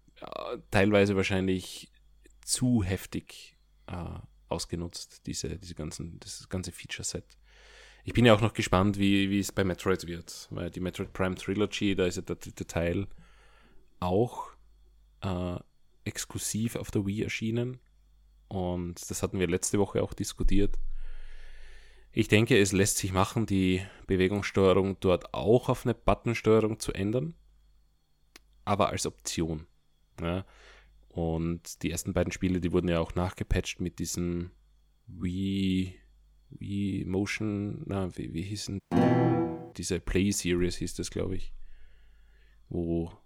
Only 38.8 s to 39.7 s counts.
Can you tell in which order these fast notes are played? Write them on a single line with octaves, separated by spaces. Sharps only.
F2 B2 E3